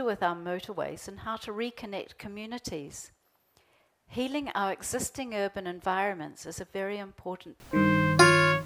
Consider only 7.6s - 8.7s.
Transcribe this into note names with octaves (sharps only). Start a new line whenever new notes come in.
G2 D#3 C5
F4 C#5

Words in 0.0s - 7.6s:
with our motorways and how to reconnect communities. Healing our existing urban environments is a very important